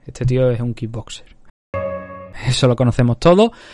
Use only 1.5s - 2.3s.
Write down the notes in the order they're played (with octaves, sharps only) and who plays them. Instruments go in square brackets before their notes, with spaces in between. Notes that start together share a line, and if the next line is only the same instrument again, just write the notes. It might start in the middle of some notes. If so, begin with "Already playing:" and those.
[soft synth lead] F#2 [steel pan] C#5 D#5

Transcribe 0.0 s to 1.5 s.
Este tío es un kickboxer.